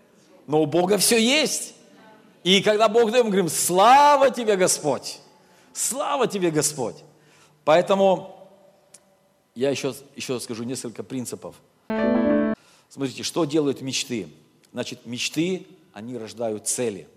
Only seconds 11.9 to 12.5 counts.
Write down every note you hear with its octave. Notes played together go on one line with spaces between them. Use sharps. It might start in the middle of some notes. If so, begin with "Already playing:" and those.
Already playing: A3
B3 D5
E4
D4
A3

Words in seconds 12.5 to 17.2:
Смотрите, что делают мечты? Значит, мечты, они рождают цели.